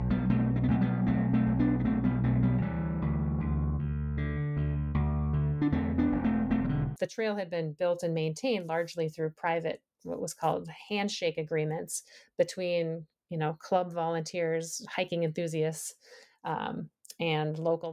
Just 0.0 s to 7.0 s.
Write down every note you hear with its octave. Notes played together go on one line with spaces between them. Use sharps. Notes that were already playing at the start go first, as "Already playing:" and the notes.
Already playing: B1 B2
G3 B3
B2 A3 C4
C4
B3
B1 A3 C4
G3 B3
B1 A3 C4
A3 C4
B1
B3 D4
B3
B2 A3 C4
G3 B3
B1 A3 C4
G3 B3
D2 E3 G3
D2
D2
D2
D3
D2
D2
D3
D4
E2 A3 C4
B3 D4
E1
A3 C4
E1 A3 C4
E3
D3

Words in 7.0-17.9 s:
the trail had been built and maintained largely through private, what was called handshake agreements between, you know, club volunteers, hiking enthusiasts, um, and local